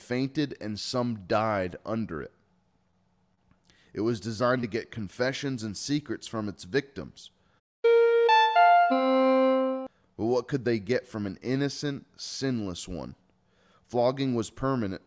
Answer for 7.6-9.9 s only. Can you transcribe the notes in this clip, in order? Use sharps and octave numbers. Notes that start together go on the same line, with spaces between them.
A#4
A5
F5
C4